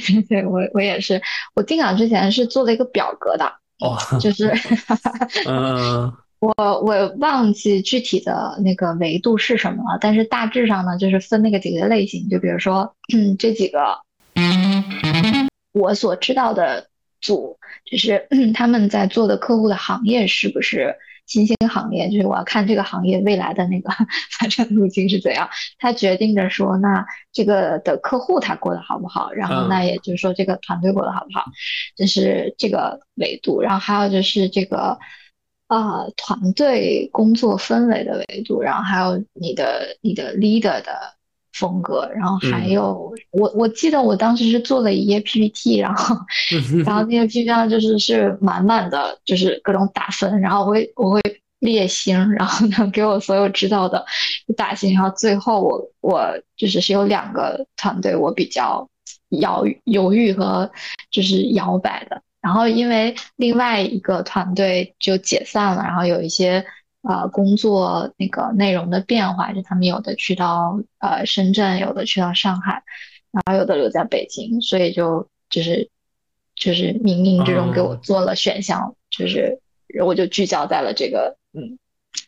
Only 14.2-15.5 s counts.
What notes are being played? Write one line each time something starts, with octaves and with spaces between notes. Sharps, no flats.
F3
F#3
G3
D#3
E3
A3
C#4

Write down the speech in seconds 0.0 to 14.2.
对 我我也是，我定岗之前是做了一个表格的，哦，就是，嗯， 我我忘记具体的那个维度是什么了，但是大致上呢，就是分那个几个类型，就比如说，嗯，这几个